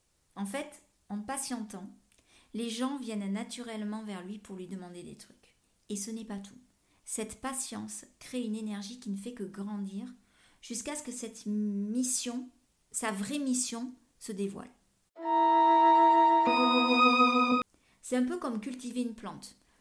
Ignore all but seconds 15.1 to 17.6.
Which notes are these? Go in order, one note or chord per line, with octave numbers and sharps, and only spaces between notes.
E4 A#5
B3 D#6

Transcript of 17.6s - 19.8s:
C'est un peu comme cultiver une plante.